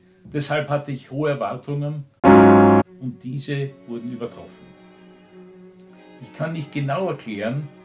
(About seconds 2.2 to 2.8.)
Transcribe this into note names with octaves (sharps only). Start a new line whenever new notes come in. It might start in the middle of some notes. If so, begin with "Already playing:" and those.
G#2 F#3 C#4 F4